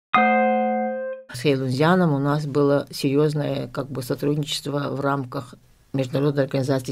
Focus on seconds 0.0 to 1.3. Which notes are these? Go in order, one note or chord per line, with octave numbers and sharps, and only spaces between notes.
A3 C5 F#5 D#6 C7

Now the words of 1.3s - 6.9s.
с Хейлунзяном у нас было серьезное как бы сотрудничество в рамках Международной организации